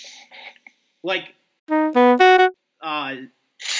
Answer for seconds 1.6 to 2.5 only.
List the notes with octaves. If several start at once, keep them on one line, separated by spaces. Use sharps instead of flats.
D#4
B3
F#4
F#4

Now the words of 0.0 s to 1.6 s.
Like,